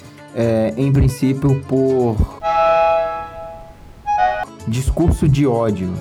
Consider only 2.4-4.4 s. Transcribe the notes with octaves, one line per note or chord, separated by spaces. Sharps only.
E5 G#5
G#5
D#5 F#5